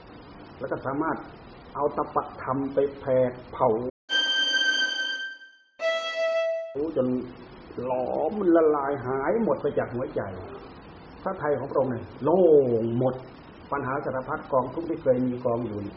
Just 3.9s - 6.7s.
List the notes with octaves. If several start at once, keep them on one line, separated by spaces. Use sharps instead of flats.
G6
E5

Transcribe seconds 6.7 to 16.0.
จนหลอมมันละลายหายหมดไปจากหัวใจพระไทยของพระองค์เนี่ยโล่งหมดปัญหาสารพัดกองทุกที่เคยมีกองอยู่